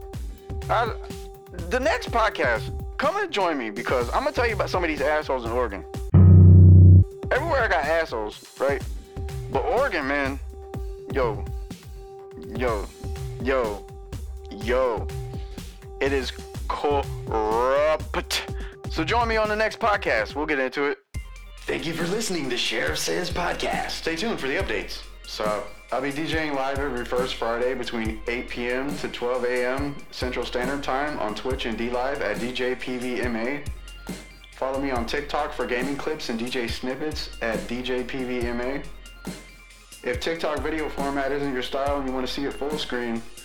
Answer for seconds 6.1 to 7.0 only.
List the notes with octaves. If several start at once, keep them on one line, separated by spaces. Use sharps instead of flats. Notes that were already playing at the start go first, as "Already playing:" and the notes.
F#2 D#3 F#3 G3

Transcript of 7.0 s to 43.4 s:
Everywhere I got assholes, right? But Oregon, man, yo, yo, yo, yo, it is corrupt. So join me on the next podcast. We'll get into it. Thank you for listening to Sheriff Says Podcast. Stay tuned for the updates. So, I'll be DJing live every first Friday between 8 p.m. to 12 a.m. Central Standard Time on Twitch and DLive at DJPVMA. Follow me on TikTok for gaming clips and DJ snippets at DJPVMA. If TikTok video format isn't your style and you want to see it full screen,